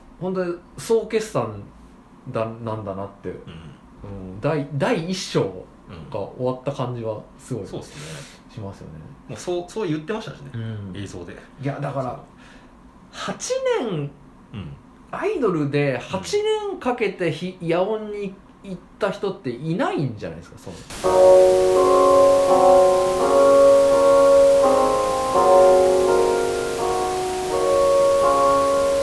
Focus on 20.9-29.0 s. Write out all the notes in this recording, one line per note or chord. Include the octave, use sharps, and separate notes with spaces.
F#3 A#3 D#4 F#4
C#4 G#4 C5 D#5
F#3 C4 F4
A#3 C#4 G#4
C#4 F4 A#4
C4 D#4 G#4 C5
F#3 A#3 F4 G#4
D#4 A#4 F5
A#3 D#4 F#4
D#4 A#4 C#5 F5
C#4 F4 G#4 C#5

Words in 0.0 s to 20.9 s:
本当に総決算だなんだなって、うん。うん、第第一章うん。が終わった感じはすごいそうですね。しますよね、もうそうそう言ってましたしねうん。映像で。いやだから8年うん。アイドルで8 年かけてひ野音に行った人っていないんじゃないですかその。